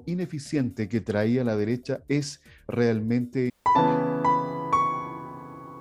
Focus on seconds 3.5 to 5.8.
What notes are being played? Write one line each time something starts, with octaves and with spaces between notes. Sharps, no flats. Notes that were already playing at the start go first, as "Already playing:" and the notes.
B5
C#3 E3 B3 A5
B5
C#6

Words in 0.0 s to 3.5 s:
ineficiente que traía la derecha es realmente